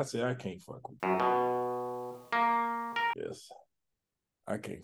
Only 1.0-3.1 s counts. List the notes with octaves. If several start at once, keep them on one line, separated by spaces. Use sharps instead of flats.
F#2
B2
A#3
A#4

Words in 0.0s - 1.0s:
I said I can't fuck with